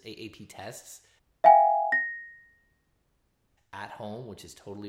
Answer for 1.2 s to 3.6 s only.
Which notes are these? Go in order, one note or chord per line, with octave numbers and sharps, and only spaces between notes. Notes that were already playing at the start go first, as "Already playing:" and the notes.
E5 F5 G5 G#5
A#6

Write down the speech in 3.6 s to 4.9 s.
at home, which is totally